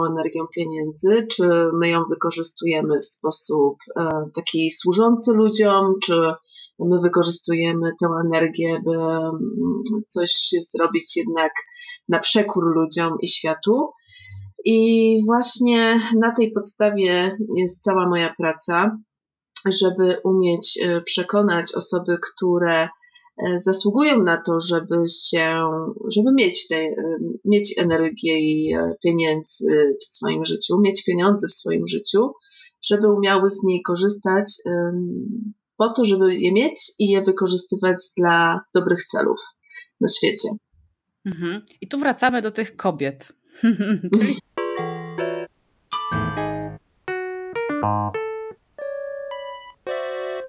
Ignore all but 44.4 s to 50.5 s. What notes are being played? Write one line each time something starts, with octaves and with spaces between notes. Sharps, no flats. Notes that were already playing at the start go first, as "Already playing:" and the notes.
F4 G#4 B4 D5 C6 C#6
E3 A4 F#5 C#6 A#6
F4 F#4 B4 C#5 D5 E5
A4 B5 D6
G#1 E2 A2 A3 G6
D#4 G#4
F#4
A#4
D4
G#2
A4
C#5 D5
B5
F#4 C5 D5 E5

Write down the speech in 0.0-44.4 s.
energią pieniędzy, czy my ją wykorzystujemy w sposób e, taki służący ludziom, czy my wykorzystujemy tę energię, by mm, coś zrobić jednak na przekór ludziom i światu. I właśnie na tej podstawie jest cała moja praca, żeby umieć e, przekonać osoby, które zasługują na to, żeby się, żeby mieć, te, e, mieć energię i e, pieniędzy w swoim życiu, mieć pieniądze w swoim życiu, żeby umiały z niej korzystać po to, żeby je mieć i je wykorzystywać dla dobrych celów na świecie. Mhm. I tu wracamy do tych kobiet, czyli